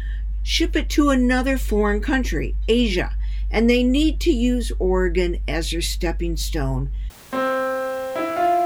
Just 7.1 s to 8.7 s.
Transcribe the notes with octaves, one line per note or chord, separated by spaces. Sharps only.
C4
E4
F4